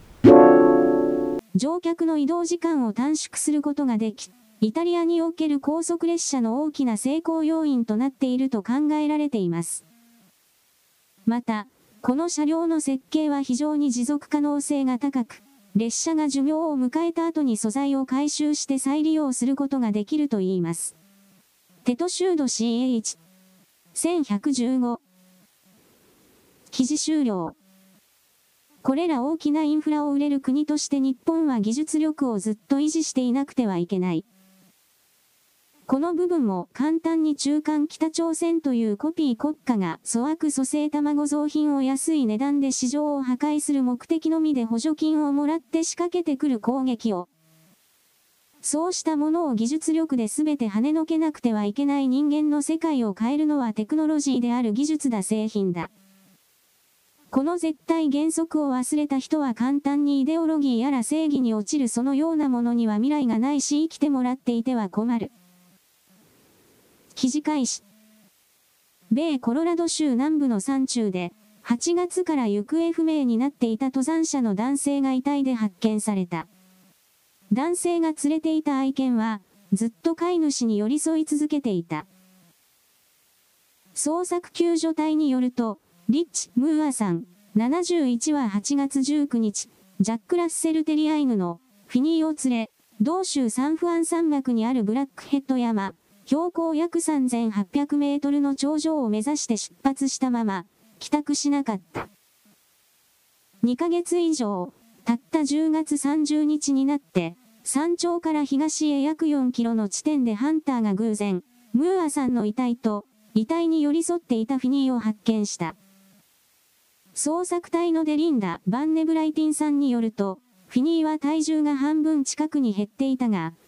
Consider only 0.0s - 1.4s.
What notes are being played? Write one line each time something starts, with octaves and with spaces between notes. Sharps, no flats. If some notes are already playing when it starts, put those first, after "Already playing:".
C4 D4 F4 F#4 A4 C#5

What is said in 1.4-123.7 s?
乗客の移動時間を短縮することができ、イタリアにおける高速列車の大きな成功要因となっていると考えられています。また、この車両の設計は非常に持続可能性が高く、列車が寿命を迎えた後に素材を回収して再利用することができるといいます。テトシュード CH。1115。記事終了。これら大きなインフラを売れる国として日本は技術力をずっと維持していなくてはいけない。この部分も簡単に中間北朝鮮というコピー国家が粗悪蘇生卵造品を安い値段で市場を破壊する目的のみで補助金をもらって仕掛けてくる攻撃を。そうしたものを技術力で全て跳ねのけなくてはいけない人間の世界を変えるのはテクノロジーである技術だ製品だ。この絶対原則を忘れた人は簡単にイデオロギーやら正義に落ちるそのようなものには未来がないし生きてもらっていては困る。記事開始。米コロラド州南部の山中で、8月から行方不明になっていた登山者の男性が遺体で発見された。男性が連れていた愛犬は、ずっと飼い主に寄り添い続けていた。捜索救助隊によると、リッチ・ムーアさん、71は8月19日、ジャック・ラッセル・テリアイヌのフィニーを連れ、同州サンフアン山脈にあるブラックヘッド山、標高約3800メートルの頂上を目指して出発したまま、帰宅しなかった。2ヶ月以上、たった10月30日になって、山頂から東へ約4キロの地点でハンターが偶然、ムーアさんの遺体と、遺体に寄り添っていたフィニーを発見した。捜索隊のデリンダ・バンネブライティンさんによると、フィニーは体重が半分近くに減っていたが、